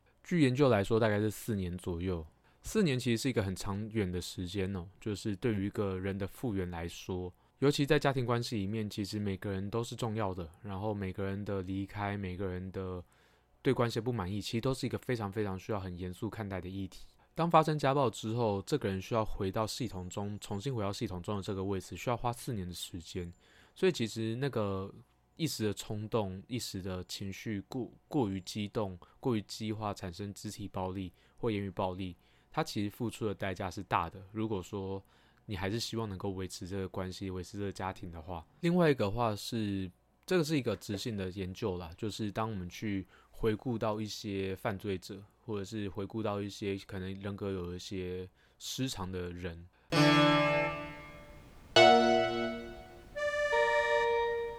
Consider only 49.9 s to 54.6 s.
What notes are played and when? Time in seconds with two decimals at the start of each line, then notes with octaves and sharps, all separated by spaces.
49.92 D3 E3
51.76 A#2 E5 F#5
53.16 D5
53.53 A#4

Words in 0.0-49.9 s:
据研究来说，大概是四年左右。四年其实是一个很长远的时间哦，就是对于一个人的复原来说，尤其在家庭关系里面，其实每个人都是重要的，然后每个人的离开，每个人的。对关系不满意，其实都是一个非常非常需要很严肃看待的议题。当发生家暴之后，这个人需要回到系统中，重新回到系统中的这个位置，需要花四年的时间。所以，其实那个一时的冲动、一时的情绪过过于激动、过于激化，产生肢体暴力或言语暴力，他其实付出的代价是大的。如果说你还是希望能够维持这个关系、维持这个家庭的话，另外一个话是。这个是一个直性的研究啦，就是当我们去回顾到一些犯罪者，或者是回顾到一些可能人格有一些失常的人，